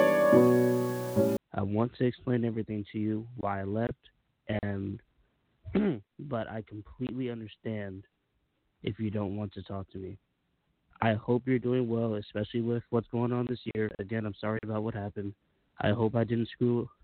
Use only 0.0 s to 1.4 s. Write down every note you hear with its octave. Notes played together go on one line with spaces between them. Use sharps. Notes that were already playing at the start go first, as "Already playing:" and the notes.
Already playing: E3 G3 B3 D4 C#5 D5
B2 F#3 B3
A2 G3 C#4